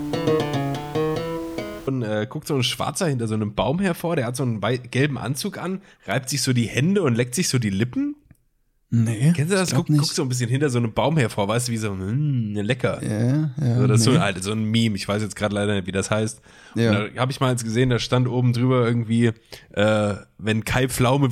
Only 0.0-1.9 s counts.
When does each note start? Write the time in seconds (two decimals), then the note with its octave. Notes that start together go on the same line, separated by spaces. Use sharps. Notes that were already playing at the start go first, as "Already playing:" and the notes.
Already playing: D3
0.13 E3
0.27 D#3
0.40 D3
0.53 C#3
0.74 D3
0.95 D#3
1.16 E3
1.58 G#3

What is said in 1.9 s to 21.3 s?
ein, äh, guckt so ein Schwarzer hinter so einem Baum hervor, der hat so einen gelben Anzug an, reibt sich so die Hände und leckt sich so die Lippen. Nee. Kennst du das? Guck, guck so ein bisschen hinter so einem Baum hervor, weißt du, wie so, mm, lecker. Ja, ja. So, das ist nee. so, halt, so ein Meme, ich weiß jetzt gerade leider nicht, wie das heißt. Ja. Und Da habe ich mal eins gesehen, da stand oben drüber irgendwie, äh, wenn Kai Pflaume